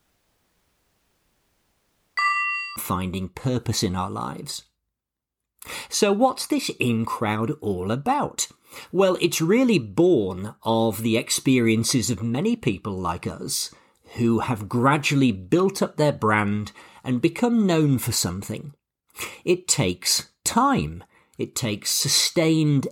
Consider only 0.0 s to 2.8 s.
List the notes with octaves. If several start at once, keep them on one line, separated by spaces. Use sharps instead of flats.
D6 B6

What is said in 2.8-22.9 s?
finding purpose in our lives. So, what's this in crowd all about? Well, it's really born of the experiences of many people like us who have gradually built up their brand and become known for something. It takes time it takes sustained